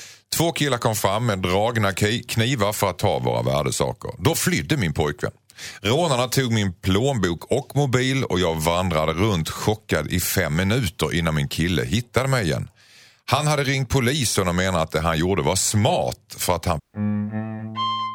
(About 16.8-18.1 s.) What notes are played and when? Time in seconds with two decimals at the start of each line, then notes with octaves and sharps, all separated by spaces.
16.93 G#2
17.31 A2
17.76 C6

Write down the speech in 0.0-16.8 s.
Två killar kom fram med dragna knivar för att ta våra värdesaker. Då flydde min pojkvän. Rånarna tog min plånbok och mobil och jag vandrade runt chockad i fem minuter innan min kille hittade mig igen. Han hade ringt polisen och menade att det han gjorde var smart för att han